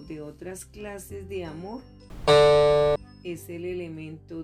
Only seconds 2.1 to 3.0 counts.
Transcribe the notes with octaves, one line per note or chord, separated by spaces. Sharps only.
D3